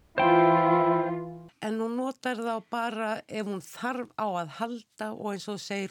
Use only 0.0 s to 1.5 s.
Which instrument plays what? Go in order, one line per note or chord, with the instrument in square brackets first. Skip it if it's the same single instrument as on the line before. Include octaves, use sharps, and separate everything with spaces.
[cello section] E3 F4 [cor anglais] E4 [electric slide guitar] C5 G5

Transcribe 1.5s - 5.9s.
en hún notar þá bara ef hún þarf á að halda og eins og segir